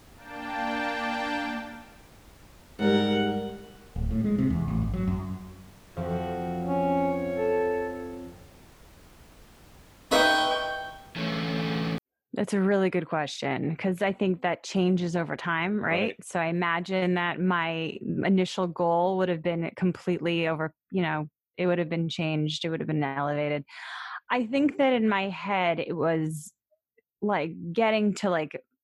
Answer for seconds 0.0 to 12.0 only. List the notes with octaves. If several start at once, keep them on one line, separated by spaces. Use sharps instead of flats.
A#3 D4 G5 A5
G#2 G3 A#4 F#5
D1
A2
G#3
C3
E2
A1
G1
F#3
F#2
F2 F3 F#4
C#4 C#5
A4
D#4 B4 E5 G5 C#6
D3 E3 A3 C#4